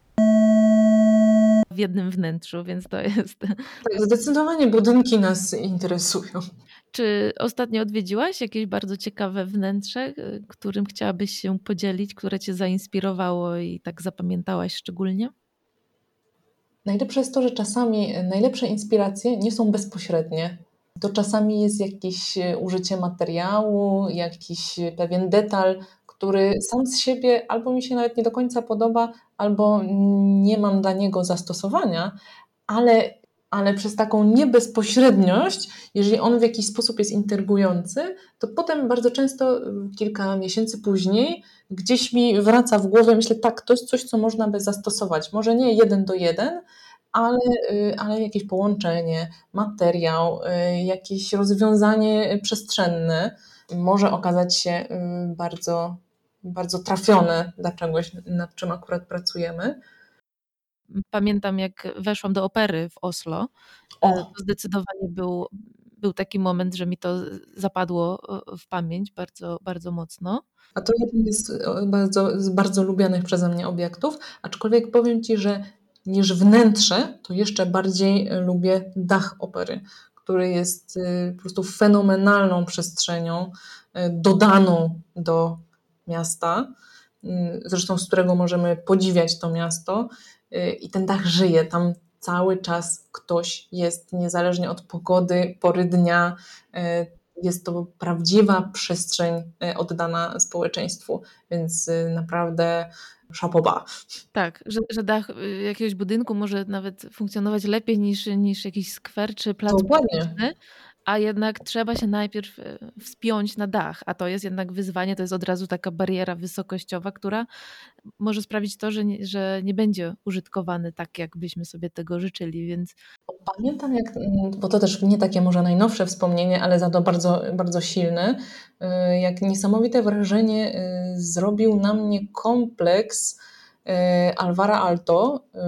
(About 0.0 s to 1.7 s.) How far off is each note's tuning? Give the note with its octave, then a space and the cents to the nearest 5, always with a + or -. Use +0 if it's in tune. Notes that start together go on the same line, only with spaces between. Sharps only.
A3 +0 E5 -35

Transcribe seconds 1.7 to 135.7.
w jednym wnętrzu, więc to jest. Tak, zdecydowanie budynki nas interesują. Czy ostatnio odwiedziłaś jakieś bardzo ciekawe wnętrze, e, którym chciałabyś się podzielić, które Cię zainspirowało i tak zapamiętałaś szczególnie? Najlepsze jest to, że czasami najlepsze inspiracje nie są bezpośrednie. To czasami jest jakieś e, użycie materiału, jakiś pewien detal, który sam z siebie albo mi się nawet nie do końca podoba, albo nie mam dla niego zastosowania, ale, ale przez taką niebezpośredniość, jeżeli on w jakiś sposób jest intrygujący, to potem bardzo często, kilka miesięcy później, gdzieś mi wraca w głowę, myślę, tak, to jest coś, co można by zastosować. Może nie jeden do jeden, ale, y, ale jakieś połączenie, materiał, y, jakieś rozwiązanie przestrzenne może okazać się y, bardzo, bardzo trafione dla czegoś, nad czym akurat pracujemy. Pamiętam, jak weszłam do opery w Oslo. To zdecydowanie był, był taki moment, że mi to zapadło w pamięć bardzo, bardzo mocno. A to jeden z bardzo, z bardzo lubianych przeze mnie obiektów, aczkolwiek powiem Ci, że niż wnętrze, to jeszcze bardziej lubię dach opery, który jest y, po prostu fenomenalną przestrzenią, y, dodaną do miasta, y, zresztą z którego możemy podziwiać to miasto i ten dach żyje, tam cały czas ktoś jest, niezależnie od pogody, pory dnia. Jest to prawdziwa przestrzeń oddana społeczeństwu, więc naprawdę szapoba. Tak, że, że dach y, jakiegoś budynku może nawet funkcjonować lepiej niż, niż jakiś skwer czy plac publiczny, a jednak trzeba się najpierw e, wspiąć na dach, a to jest jednak wyzwanie, to jest od razu taka bariera wysokościowa, która może sprawić to, że nie, że nie będzie użytkowany tak, jakbyśmy sobie tego życzyli, więc... Pamiętam, jak, bo to też nie takie może najnowsze wspomnienie, ale za to bardzo, bardzo silne, e, jak niesamowite wrażenie e, zrobił na mnie kompleks Alvara Alto